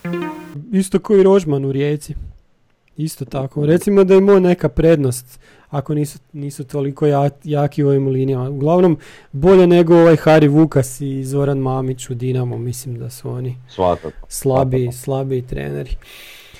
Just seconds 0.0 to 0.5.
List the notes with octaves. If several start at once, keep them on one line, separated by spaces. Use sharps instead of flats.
F3
F4
D#4